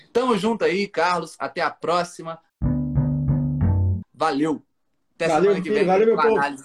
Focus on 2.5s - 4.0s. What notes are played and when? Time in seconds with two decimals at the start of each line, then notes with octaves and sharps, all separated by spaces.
2.62 D2 D3 B3
2.96 D2 D3 B3
3.28 D2 D3 B3
3.62 F#2 F#3 A3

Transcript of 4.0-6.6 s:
Valeu. Até valeu, semana que vem. Valeu, meu povo.